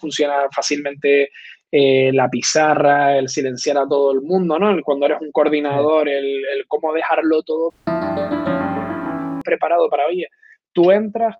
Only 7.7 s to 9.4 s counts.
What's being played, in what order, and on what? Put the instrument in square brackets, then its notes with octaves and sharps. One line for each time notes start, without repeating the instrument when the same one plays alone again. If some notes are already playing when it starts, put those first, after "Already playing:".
[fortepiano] F3 [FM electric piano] E4
[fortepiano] G2 [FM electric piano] E4
[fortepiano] A3 [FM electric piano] D4
[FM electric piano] D4 [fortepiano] E4
[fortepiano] F3 [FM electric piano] C#4
[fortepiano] G2
A3
E4
E3